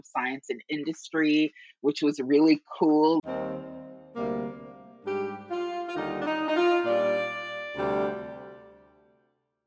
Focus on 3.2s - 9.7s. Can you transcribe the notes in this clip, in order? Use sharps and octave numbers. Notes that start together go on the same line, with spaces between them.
D#2 D#3 G3 C4
D2 C3 G3 A#3
G#2 G3 D4 G4
F4
F4
D#2 D3 G3 D#4
D4
D#4
D#4
F4
A#2 G3 D4 D5
D2 C3 G3